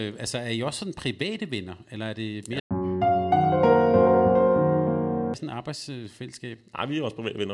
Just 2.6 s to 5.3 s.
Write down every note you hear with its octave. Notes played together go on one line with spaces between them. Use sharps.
F#2
F#2 F5
D#3 F#5
C5
A#3 A#4
F#2 C5
A#4
C5
F#2
C5
D#3
A#3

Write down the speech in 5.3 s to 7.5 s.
sådan arbejdsfællesskab? Nej, vi er også private venner.